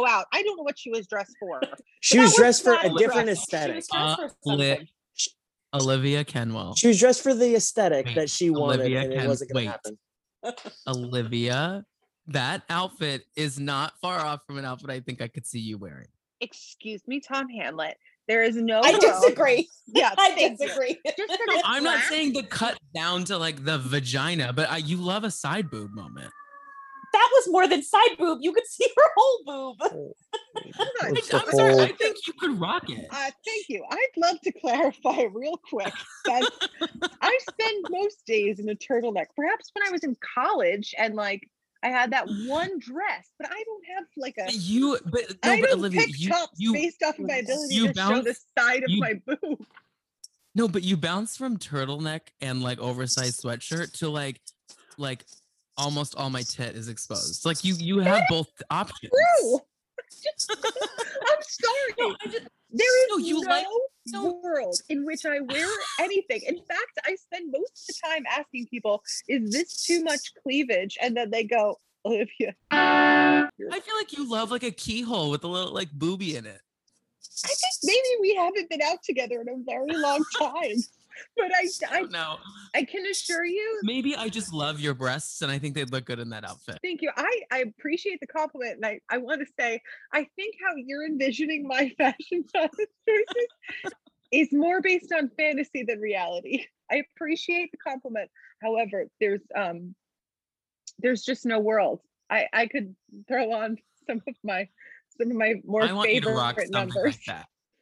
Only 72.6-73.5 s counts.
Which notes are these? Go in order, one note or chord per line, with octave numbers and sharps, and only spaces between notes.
D4 F#4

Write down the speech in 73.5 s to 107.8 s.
you're I feel like you love like a keyhole with a little like booby in it. I think maybe we haven't been out together in a very long time. but I, I, know. I can assure you. maybe I just love your breasts, and I think they'd look good in that outfit. Thank you. I, I appreciate the compliment. And I, I want to say, I think how you're envisioning my fashion choices is more based on fantasy than reality. I appreciate the compliment. However, there's um there's just no world. I I could throw on some of my some of my more I want you to rock favorite numbers. like that.